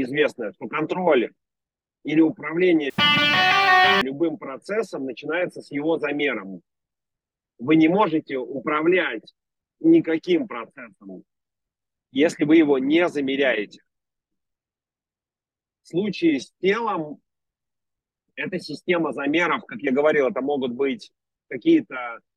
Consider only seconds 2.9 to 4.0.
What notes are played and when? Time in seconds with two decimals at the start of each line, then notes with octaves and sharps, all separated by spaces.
2.99 D4
3.17 D4
3.33 F#4
3.51 G4
3.68 F#4
3.84 G3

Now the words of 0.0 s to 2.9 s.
известная, что контроль или управление